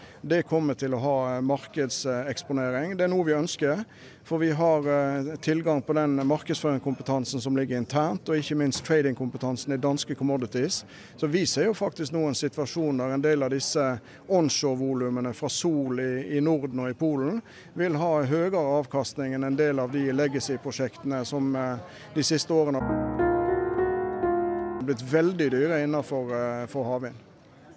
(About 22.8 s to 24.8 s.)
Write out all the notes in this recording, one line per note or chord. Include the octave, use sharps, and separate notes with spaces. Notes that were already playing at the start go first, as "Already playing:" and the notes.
Already playing: C#2 B2 G#3 B3 A#4
D#4
F4
F#4
F#4
F4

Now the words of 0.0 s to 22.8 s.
det kommer til å ha markedseksponering. Det er noe vi ønsker. For vi har tilgang på den markedsføringskompetansen som ligger internt, og ikke minst tradingkompetansen i danske commodities. Så vi ser jo faktisk nå en situasjon der en del av disse onshore-volumene fra Sol i, i, Norden og i Polen vil ha høyere avkastning enn en del av de legacy-prosjektene som eh, de siste årene